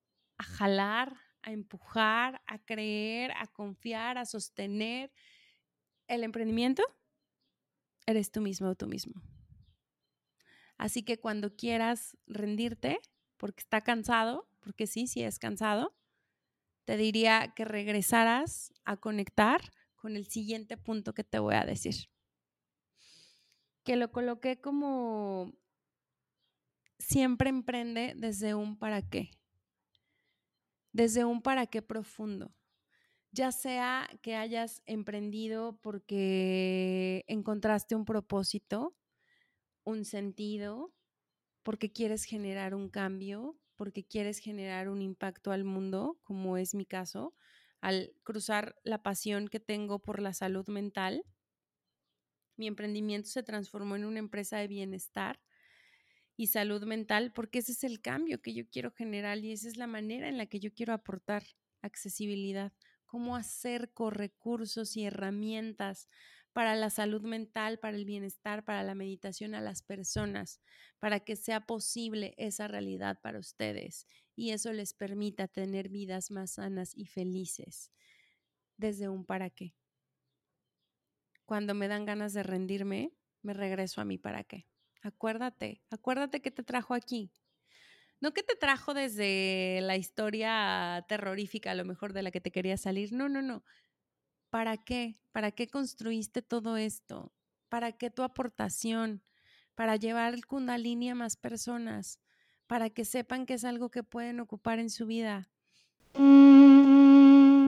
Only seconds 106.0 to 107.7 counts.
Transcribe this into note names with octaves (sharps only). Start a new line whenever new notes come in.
C#4
C#4